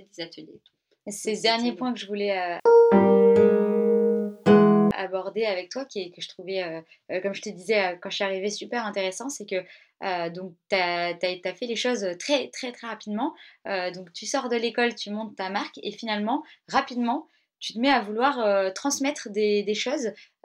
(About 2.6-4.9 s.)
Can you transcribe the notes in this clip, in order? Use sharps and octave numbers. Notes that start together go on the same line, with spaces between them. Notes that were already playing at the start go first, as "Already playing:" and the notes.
A#4
G3 G4
G#3
E3 G#3 F#5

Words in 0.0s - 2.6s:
des ateliers. C'est ce dernier utile. point que je voulais euh,